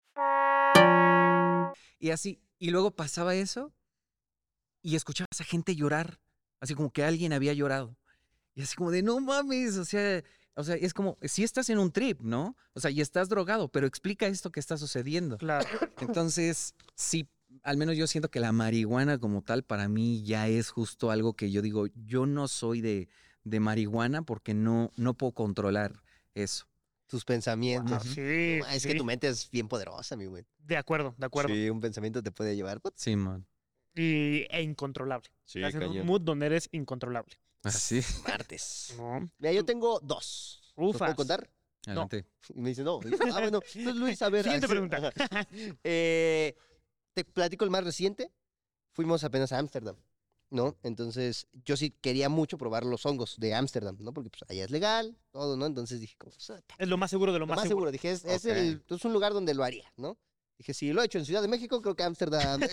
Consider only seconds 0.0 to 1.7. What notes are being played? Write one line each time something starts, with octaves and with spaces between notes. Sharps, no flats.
C#4 A#5
F3 D5 G5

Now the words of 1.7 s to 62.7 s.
Y así, y luego pasaba eso y escuchabas a gente llorar, así como que alguien había llorado. Y así como de, no mames, o sea, o sea, es como, si estás en un trip, ¿no? O sea, y estás drogado, pero explica esto que está sucediendo. Claro. Entonces, sí, al menos yo siento que la marihuana como tal para mí ya es justo algo que yo digo, yo no soy de, de marihuana porque no, no puedo controlar eso. Tus pensamientos. Sí. Ah, es sí. que tu mente es bien poderosa, mi güey. De acuerdo, de acuerdo. Sí, un pensamiento te puede llevar. Sí, man. Y, e incontrolable. Sí, Estás en un mood donde eres incontrolable. Así. Martes. ¿no? Mira, yo tengo dos. ¿Los Ufas. puedo contar? Adelante. Y me dice, no. Ah, bueno. Entonces, Luis, a ver. Siguiente así- pregunta. Eh, te platico el más reciente. Fuimos apenas a Ámsterdam, ¿no? Entonces, yo sí quería mucho probar los hongos de Ámsterdam, ¿no? Porque pues allá es legal, todo, ¿no? Entonces dije, como, "Pues, ah, Es lo más seguro de lo, lo más, seguro. Dije, es, es el, es un lugar donde lo haría, ¿no? Dije, si lo he hecho en Ciudad de México, creo que Ámsterdam.